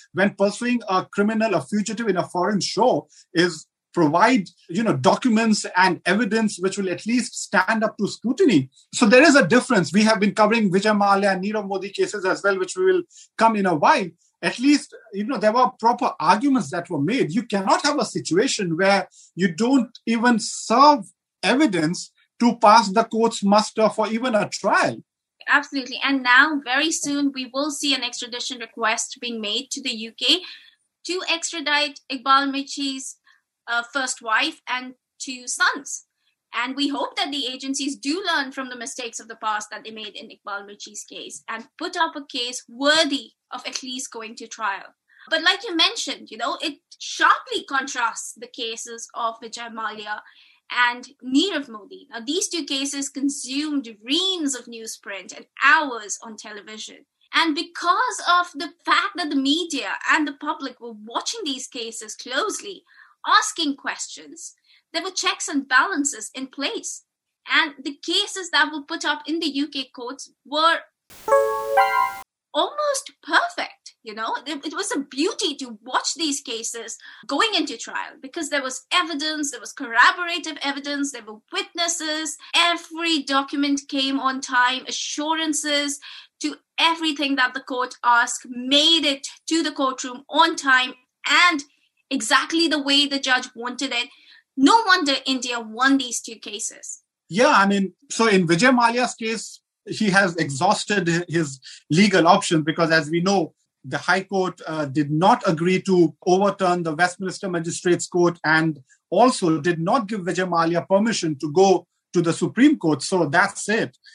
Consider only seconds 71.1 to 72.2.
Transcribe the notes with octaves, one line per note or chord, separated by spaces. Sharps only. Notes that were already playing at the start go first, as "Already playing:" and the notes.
A4 C#5
G5 B5 C6 F6 C7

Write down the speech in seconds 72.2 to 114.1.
almost perfect. You know, it, was a beauty to watch these cases going into trial because there was evidence, there was corroborative evidence, there were witnesses, every document came on time, assurances to everything that the court asked made it to the courtroom on time and exactly the way the judge wanted it no wonder India won these two cases. Yeah, I mean, so in Vijay Mallya's case, he has exhausted his legal options because, as we know, the High Court uh, did not agree to overturn the Westminster Magistrates Court and also did not give Vijay Mallya permission to go to the Supreme Court. So that's it.